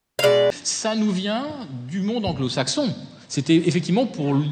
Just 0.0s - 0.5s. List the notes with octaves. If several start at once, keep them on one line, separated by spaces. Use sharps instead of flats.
F5
B2 G#3 D5